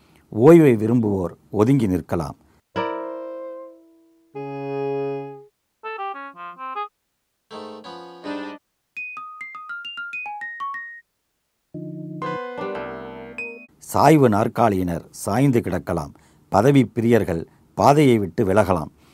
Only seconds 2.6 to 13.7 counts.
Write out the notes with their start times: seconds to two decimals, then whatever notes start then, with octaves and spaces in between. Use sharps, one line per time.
2.76 E4 A#4 C5 D5
4.36 C#3 G#4
5.84 A4
5.98 G4
6.14 C#4
6.36 F3
6.58 C4
6.75 G#4
7.51 G#2 D#3 A3
7.84 F3 B3 C#4
8.24 G#2 G3 D4 D#4 D#5
8.97 D#7
9.17 D#6
9.41 C7
9.55 D#6
9.69 F6
9.85 F7
9.97 F6
10.13 D#7
10.26 G#5
10.41 A#6
10.60 C#6
10.74 A#6
11.74 D3 F3 D#4
12.22 B3 B4 C5 C6
12.58 G3 D4 A#4
12.75 C2 A3
13.38 A#4 D#7